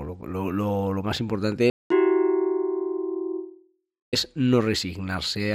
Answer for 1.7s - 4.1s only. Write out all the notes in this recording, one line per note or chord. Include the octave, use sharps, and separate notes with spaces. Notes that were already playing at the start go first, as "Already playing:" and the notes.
E4 F#4 G4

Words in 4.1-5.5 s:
es no resignarse